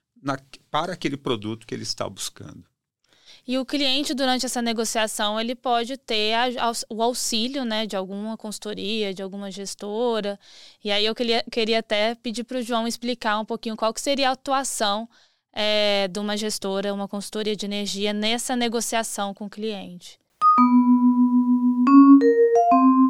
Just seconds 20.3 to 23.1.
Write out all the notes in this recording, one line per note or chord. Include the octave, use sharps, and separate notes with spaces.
D#6
B3
C#4
A#4
F5
C4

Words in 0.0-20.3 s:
na, para aquele produto que ele está buscando. E o cliente, durante essa negociação, ele pode ter a, o auxílio né, de alguma consultoria, de alguma gestora. E aí eu queria, queria até pedir para o João explicar um pouquinho qual que seria a atuação é, de uma gestora, uma consultoria de energia nessa negociação com o cliente.